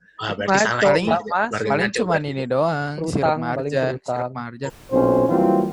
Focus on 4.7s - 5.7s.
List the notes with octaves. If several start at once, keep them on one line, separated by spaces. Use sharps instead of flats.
B1 A#2 C4 C#4 C5
E3 F#3 G3 A#3 C4 F4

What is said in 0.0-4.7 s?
ah, berarti salah. Ngaco, paling- ya. Mas. Paling berarti. ini doang, Kerutang, sirup marjan, sirup marjan.